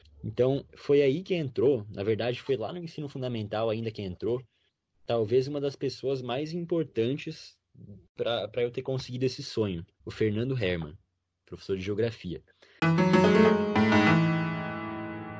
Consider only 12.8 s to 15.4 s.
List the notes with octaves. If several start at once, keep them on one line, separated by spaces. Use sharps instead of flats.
E3
F#3
F#3
G#3
A3
G#3
A2
G#2
E3